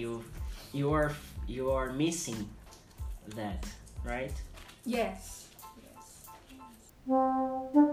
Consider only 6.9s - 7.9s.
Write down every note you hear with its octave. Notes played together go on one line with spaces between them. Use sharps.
C4
D4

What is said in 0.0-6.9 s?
you you are you are missing that, right? yes yes,